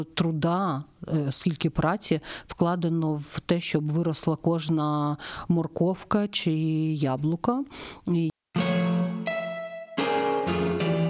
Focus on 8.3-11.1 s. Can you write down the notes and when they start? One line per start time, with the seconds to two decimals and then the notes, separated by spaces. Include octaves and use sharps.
8.56 F3 A3 C#5
9.27 E5
9.98 C#4 G#4 A#4 C5 D5 G#5
10.47 F2 A3 F4 G#4
10.80 E3 G4 D5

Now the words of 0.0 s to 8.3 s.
труда. Е, Скільки праці вкладено в те, щоб виросла кожна морковка чи яблука. І